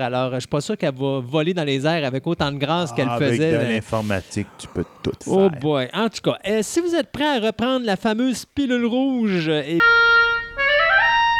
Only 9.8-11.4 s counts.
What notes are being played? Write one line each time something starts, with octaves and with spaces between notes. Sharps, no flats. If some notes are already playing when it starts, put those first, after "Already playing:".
Already playing: A#4
C#5
D5
E5
G5
A#5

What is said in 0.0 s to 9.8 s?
Alors, je suis pas sûr qu'elle va voler dans les airs avec autant de grâce qu'elle Ah, Avec faisait. de dans- l'informatique, tu peux tout faire. Oh boy. En tout cas, euh, si vous êtes prêts à reprendre la fameuse pilule rouge, eh